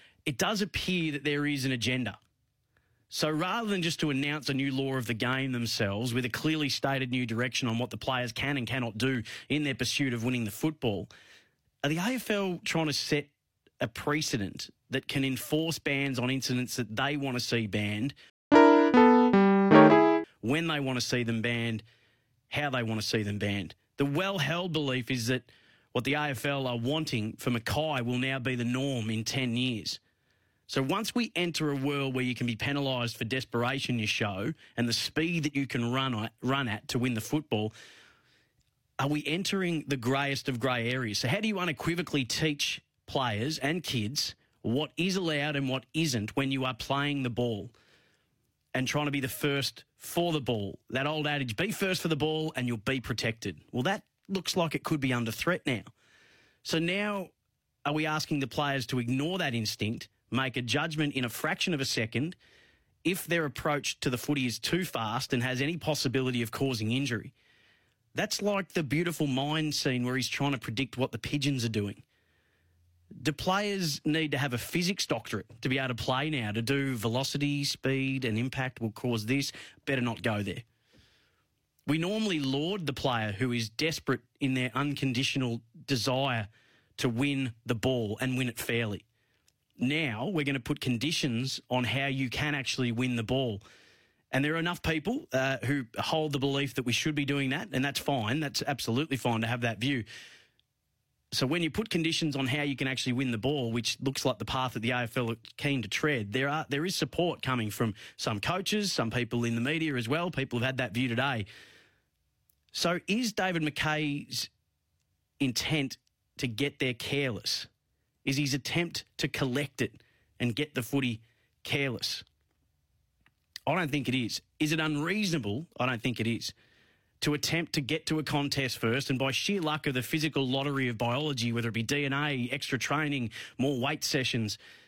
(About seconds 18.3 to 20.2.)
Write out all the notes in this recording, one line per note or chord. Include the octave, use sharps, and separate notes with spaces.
D4 E4 A#4
B3 A4
G3
D#3 A3 D#4 G4 A#4 C#5
E4 G#4